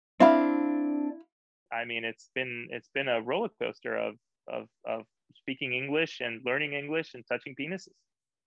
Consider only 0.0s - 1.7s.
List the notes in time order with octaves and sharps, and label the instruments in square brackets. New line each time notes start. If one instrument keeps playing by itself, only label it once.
[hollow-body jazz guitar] C4 D4 [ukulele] E4 F5 B5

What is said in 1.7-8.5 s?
I mean, it's been it's been a roller coaster of of of speaking English and learning English and touching penises.